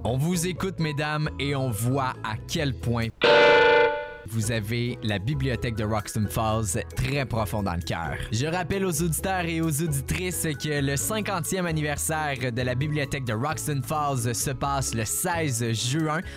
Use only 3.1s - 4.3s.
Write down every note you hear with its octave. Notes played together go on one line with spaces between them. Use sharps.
D4 A#4 B4 D5